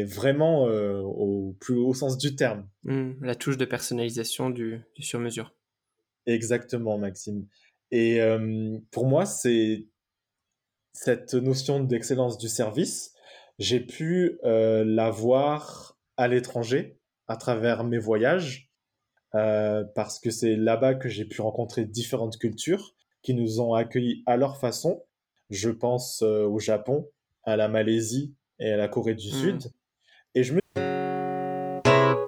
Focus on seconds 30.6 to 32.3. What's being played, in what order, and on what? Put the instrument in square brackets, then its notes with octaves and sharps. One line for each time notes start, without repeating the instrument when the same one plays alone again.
[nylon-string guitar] C#3 F#3
[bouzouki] C3 E4 A#5 [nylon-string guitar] G#4 B4 C#5